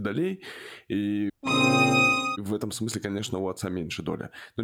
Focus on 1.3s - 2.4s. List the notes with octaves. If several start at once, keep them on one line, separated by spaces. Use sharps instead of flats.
A#1 C#3 C4 D#6